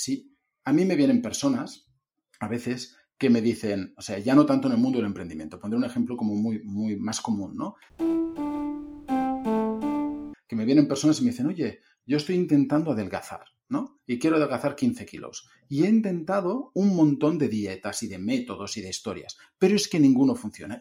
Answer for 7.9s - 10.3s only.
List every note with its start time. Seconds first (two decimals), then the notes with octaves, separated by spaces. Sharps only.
8.00 E4
8.37 D4
9.09 C4
9.45 A3
9.82 D4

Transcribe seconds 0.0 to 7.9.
Sí, a mí me vienen personas, a veces, que me dicen, o sea, ya no tanto en el mundo del emprendimiento, pondré un ejemplo como muy, muy más común, ¿no?